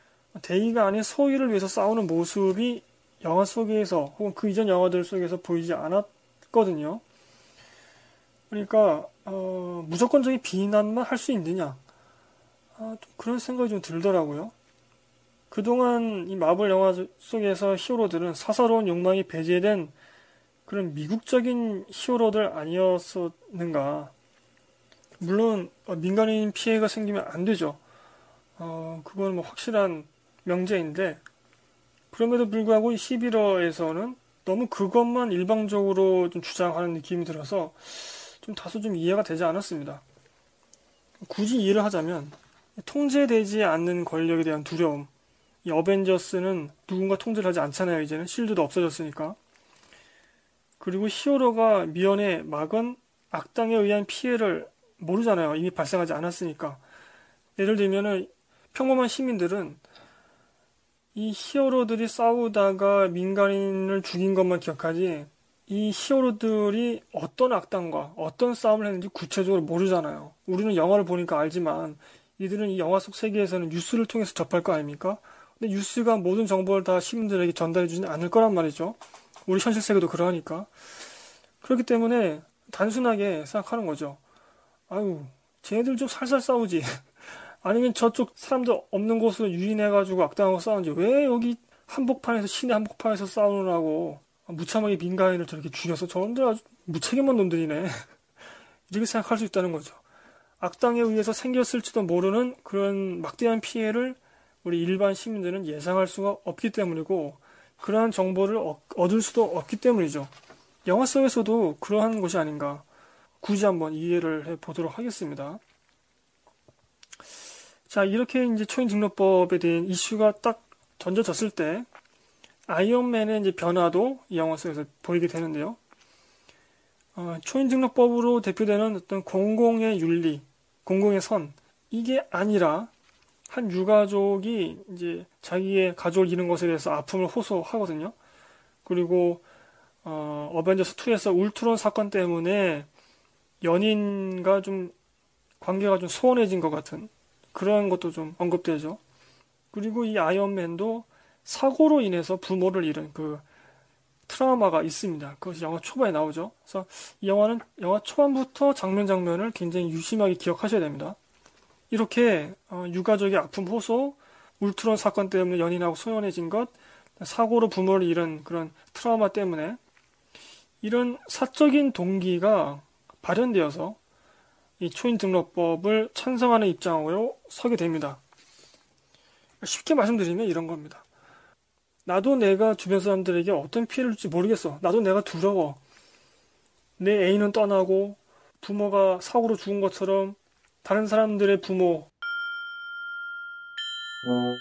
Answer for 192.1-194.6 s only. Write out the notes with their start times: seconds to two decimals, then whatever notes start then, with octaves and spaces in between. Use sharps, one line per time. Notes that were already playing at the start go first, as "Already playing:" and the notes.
192.22 F6
193.78 A6 G7
194.25 B2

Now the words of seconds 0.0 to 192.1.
대의가 아닌 소위를 위해서 싸우는 모습이 영화 속에서 혹은 그 이전 영화들 속에서 보이지 않았거든요. 그러니까 어, 무조건적인 비난만 할수 있느냐 아, 그런 생각이 좀 들더라고요. 그동안 이 마블 영화 속에서 히어로들은 사사로운 욕망이 배제된 그런 미국적인 히어로들 아니었었는가. 물론 어, 민간인 피해가 생기면 안 되죠. 어, 그건 뭐 확실한 명제인데 그럼에도 불구하고 11화에서는 너무 그것만 일방적으로 좀 주장하는 느낌이 들어서 좀 다소 좀 이해가 되지 않았습니다. 굳이 이해를 하자면 통제되지 않는 권력에 대한 두려움 이 어벤져스는 누군가 통제를 하지 않잖아요. 이제는 실드도 없어졌으니까. 그리고 히어로가 미연에 막은 악당에 의한 피해를 모르잖아요. 이미 발생하지 않았으니까. 예를 들면은 평범한 시민들은 이 히어로들이 싸우다가 민간인을 죽인 것만 기억하지 이 히어로들이 어떤 악당과 어떤 싸움을 했는지 구체적으로 모르잖아요. 우리는 영화를 보니까 알지만 이들은 이 영화 속 세계에서는 뉴스를 통해서 접할 거 아닙니까? 근데 뉴스가 모든 정보를 다 시민들에게 전달해 주지 않을 거란 말이죠. 우리 현실 세계도 그러하니까. 그렇기 때문에 단순하게 생각하는 거죠. 아유, 쟤네들 좀 살살 싸우지. 아니면 저쪽 사람들 없는 곳으로 유인해가지고 악당하고 싸우는지 왜 여기 한복판에서 시내 한복판에서 싸우느라고 무참하게 민간인을 저렇게 죽여서 저놈들 아주 무책임한 놈들이네. 이렇게 생각할 수 있다는 거죠. 악당에 의해서 생겼을지도 모르는 그런 막대한 피해를 우리 일반 시민들은 예상할 수가 없기 때문이고 그러한 정보를 얻을 수도 없기 때문이죠. 영화 속에서도 그러한 것이 아닌가 굳이 한번 이해를 해 보도록 하겠습니다. 자, 이렇게 이제 초인 등록법에 대한 이슈가 딱 던져졌을 때 아이언맨의 이제 변화도 이 영화 속에서 보이게 되는데요. 어, 초인 등록법으로 대표되는 어떤 공공의 윤리, 공공의 선 이게 아니라 한 유가족이 이제 자기의 가족을 잃은 것에 대해서 아픔을 호소하거든요. 그리고 어, 어벤져스 2에서 울트론 사건 때문에 연인과 좀 관계가 좀 소원해진 것 같은 그런 것도 좀 언급되죠. 그리고 이 아이언맨도 사고로 인해서 부모를 잃은 그 트라우마가 있습니다. 그것이 영화 초반에 나오죠. 그래서 이 영화는 영화 초반부터 장면 장면을 굉장히 유심하게 기억하셔야 됩니다. 이렇게 어, 유가족의 아픔 호소, 울트론 사건 때문에 연인하고 소연해진 것, 사고로 부모를 잃은 그런 트라우마 때문에 이런 사적인 동기가 발현되어서 이 초인 등록법을 찬성하는 입장으로 서게 됩니다. 쉽게 말씀드리면 이런 겁니다. 나도 내가 주변 사람들에게 어떤 피해를 줄지 모르겠어. 나도 내가 두려워. 내 애인은 떠나고 부모가 사고로 죽은 것처럼 다른 사람들의 부모,